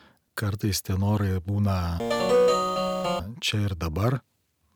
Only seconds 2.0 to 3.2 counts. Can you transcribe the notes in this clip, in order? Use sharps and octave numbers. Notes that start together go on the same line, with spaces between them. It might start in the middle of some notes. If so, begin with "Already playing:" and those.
Already playing: A#2
D4 D5
F#3
B3 B4
F#3 D#4 D#5
F#3
F3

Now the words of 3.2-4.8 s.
čia ir dabar,